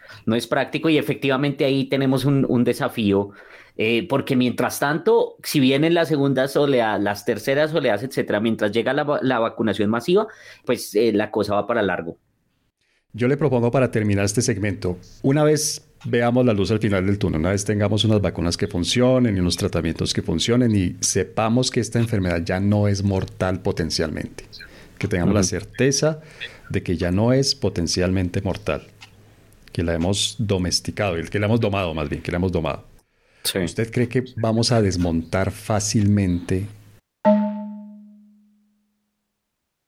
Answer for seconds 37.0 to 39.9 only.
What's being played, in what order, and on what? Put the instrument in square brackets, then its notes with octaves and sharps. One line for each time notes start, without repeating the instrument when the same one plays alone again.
[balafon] G#3 D#5 A5